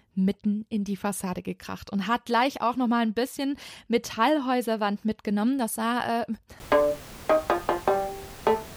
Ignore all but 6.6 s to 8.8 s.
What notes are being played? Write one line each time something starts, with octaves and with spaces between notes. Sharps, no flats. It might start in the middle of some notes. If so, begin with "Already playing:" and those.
D3
D#3
F3
F3
G3
A3